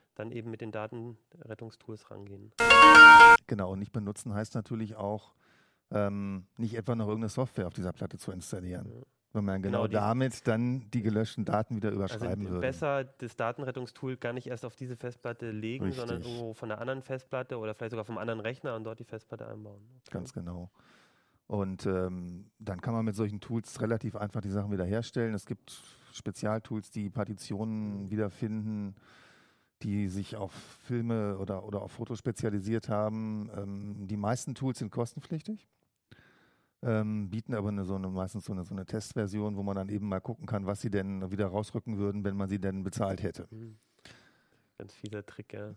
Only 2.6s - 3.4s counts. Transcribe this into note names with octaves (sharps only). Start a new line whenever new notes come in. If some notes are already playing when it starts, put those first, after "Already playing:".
Already playing: A#3
C#5
D#4
A#4
A#3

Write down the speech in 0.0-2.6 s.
dann eben mit den Datenrettungstools rangehen.